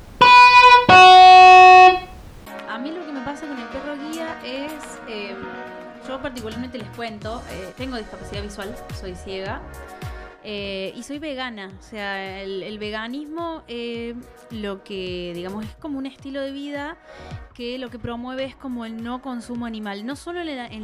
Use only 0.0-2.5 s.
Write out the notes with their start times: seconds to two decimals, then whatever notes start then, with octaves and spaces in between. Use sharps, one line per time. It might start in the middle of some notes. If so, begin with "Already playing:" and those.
0.22 B4
0.89 F#4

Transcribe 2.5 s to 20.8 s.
a mí lo que me pasa con el perro guía es, eh, yo particularmente les cuento, eh, tengo discapacidad visual, soy ciega. Eh, y soy vegana, o sea, el, el veganismo eh, lo que, digamos, es como un estilo de vida que lo que promueve es como el no consumo animal, no solo en la, en